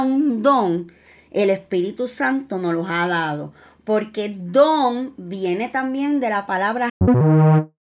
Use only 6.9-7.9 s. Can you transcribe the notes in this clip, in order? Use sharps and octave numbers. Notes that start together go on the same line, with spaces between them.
F#2
B3
B2
D#3